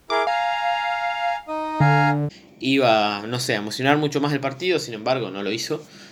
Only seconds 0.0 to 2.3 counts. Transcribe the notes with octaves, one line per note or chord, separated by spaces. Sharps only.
E4 G#4 A#4 D6
F5 G#5 A#5
D#4 D#5
D3 F5 G#5 A#5